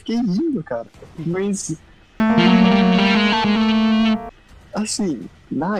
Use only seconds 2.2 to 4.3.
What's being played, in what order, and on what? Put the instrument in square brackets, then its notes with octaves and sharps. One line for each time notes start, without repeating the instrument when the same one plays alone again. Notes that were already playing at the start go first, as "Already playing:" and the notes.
Already playing: [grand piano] A3
A#3
[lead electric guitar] F3
[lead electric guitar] F#3 [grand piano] A#3
[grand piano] A#3
[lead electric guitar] G3
F#3
G3
G#3
A3
G#3
A3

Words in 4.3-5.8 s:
assim, na